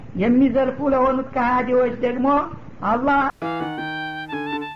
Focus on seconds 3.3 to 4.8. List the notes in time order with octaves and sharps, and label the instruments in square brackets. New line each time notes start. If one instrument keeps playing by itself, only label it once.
[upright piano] E3 [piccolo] F5
[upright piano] D#3 [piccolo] F#5
[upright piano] D#3 [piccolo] G5
[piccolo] A5
[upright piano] D3 [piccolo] G#5
[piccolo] A5
[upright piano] D3
[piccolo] A5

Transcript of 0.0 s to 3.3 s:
የሚዘልፉ ለሆኑት ከሃዲዎች ደግሞ አላህ